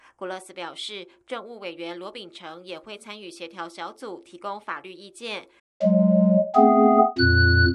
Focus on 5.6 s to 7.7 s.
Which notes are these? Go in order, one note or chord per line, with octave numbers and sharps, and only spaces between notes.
F#3 G#3
A3 B3 C4 G#4
F2 A#2 F#6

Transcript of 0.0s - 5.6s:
古勒斯表示，政务委员罗秉成也会参与协调小组，提供法律意见。